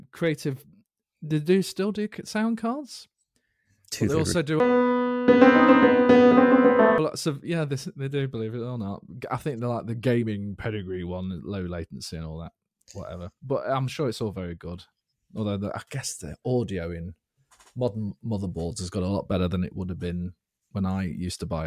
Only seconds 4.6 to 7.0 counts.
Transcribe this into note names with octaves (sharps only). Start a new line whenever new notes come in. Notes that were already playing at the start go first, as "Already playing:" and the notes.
Already playing: B3
B3
C4
D#4
C4
B3
B3
B3
C4
C4
B3
A3